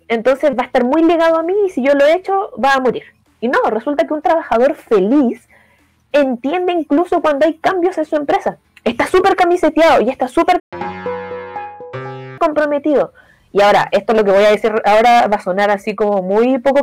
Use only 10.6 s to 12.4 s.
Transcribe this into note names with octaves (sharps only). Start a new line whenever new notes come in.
F2
F#2 G#5
B4
B4
G#5
B4
C3
G#5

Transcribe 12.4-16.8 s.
comprometido. Y ahora, esto es lo que voy a decir ahora va a sonar así como muy poco